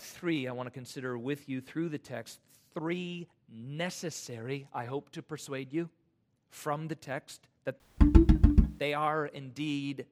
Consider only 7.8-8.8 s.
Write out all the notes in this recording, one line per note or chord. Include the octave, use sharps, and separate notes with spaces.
D4
E4
D#4
D4
C#4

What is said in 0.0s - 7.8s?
three I want to consider with you through the text, three necessary, I hope to persuade you from the text that